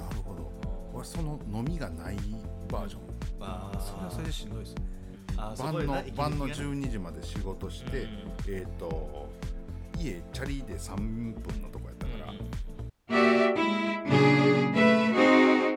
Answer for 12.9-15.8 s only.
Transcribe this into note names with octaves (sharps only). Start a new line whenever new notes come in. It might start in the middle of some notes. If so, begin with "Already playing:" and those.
A#3 F#4 G4 D5 E5
G#3 E4
A#2 C#3 F#3 D4 G#4
A3 B4 E5
C4 D#4 F#4 G#4